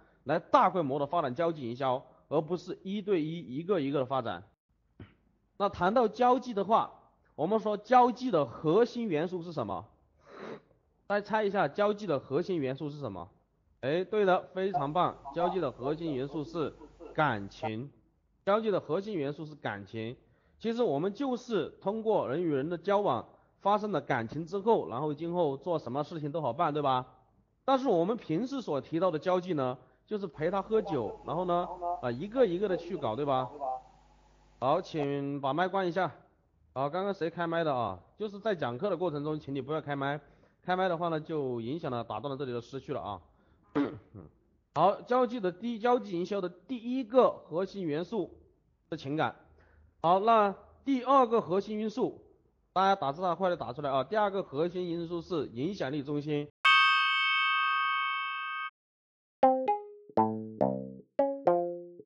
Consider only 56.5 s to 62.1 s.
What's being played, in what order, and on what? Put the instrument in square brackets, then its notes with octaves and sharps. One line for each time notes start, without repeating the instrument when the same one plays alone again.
[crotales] C#6 D#6 G6 C#7 E7 G7
[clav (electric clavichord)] C4
G#4
A2
C2
C#4
F3